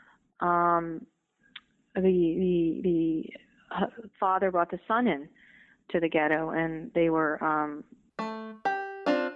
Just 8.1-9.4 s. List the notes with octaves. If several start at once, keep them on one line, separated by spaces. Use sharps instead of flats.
A3
G4
C4 D4 F4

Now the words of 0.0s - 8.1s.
um, the the the uh, father brought the son in to the ghetto, and they were um,